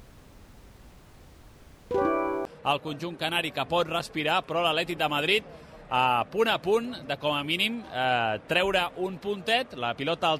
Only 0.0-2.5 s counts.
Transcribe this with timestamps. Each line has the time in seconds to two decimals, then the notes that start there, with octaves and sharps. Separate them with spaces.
1.91 B4
1.94 G4
1.98 C#5
2.01 D4
2.05 E4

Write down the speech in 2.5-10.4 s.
al conjunt canari que pot respirar, però l'Atlètic de Madrid a punt a punt de, com a mínim, eh, treure un puntet, la pilota al